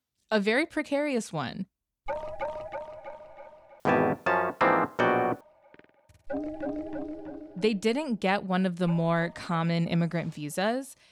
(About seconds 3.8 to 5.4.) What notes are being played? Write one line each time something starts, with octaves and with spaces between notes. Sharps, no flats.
G#1 E2 B2 G4 G#5 A5
F#2 F3 C#4 A5
G#2 E3 F3 A#3 C4 D4
A#1 B2 F#3 F#4 D5 G5